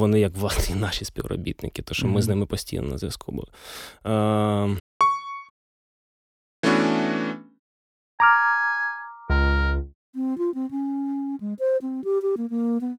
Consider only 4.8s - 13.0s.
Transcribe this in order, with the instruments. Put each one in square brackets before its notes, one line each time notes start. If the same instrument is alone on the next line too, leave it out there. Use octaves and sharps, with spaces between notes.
[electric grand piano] C#6
E3 A3 B3 C#4 D4 F#4
[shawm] G#5 [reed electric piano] A#5 D6 F6
[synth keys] C#2 [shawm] A#4
[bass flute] C4
F4
C4
C#4
G#3
C5
C4
G4
G4
A#3
A#3
B3